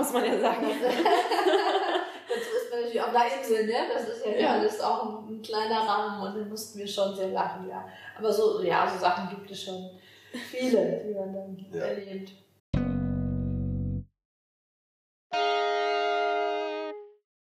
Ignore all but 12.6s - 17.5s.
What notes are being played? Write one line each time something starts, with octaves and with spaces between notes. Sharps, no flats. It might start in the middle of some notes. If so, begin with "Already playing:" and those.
F#1 B3
D#4 G#4 F5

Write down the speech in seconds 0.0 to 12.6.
Muss man ja sagen. Das ist natürlich auf der Insel, ne? Das ist ja, ja. alles auch ein, ein, kleiner Rahmen und dann mussten wir schon sehr lachen, ja. Aber so, ja, so Sachen gibt es schon viele, die man dann ja. erlebt.